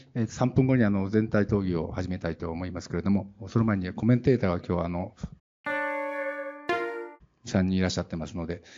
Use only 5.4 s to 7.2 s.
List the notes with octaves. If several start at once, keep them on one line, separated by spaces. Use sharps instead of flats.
D4 C#5
F4 A#4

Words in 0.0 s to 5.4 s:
えー、3分後にあの、全体討議を始めたいと思いますけれども、その前にコメンテーターが今日あの、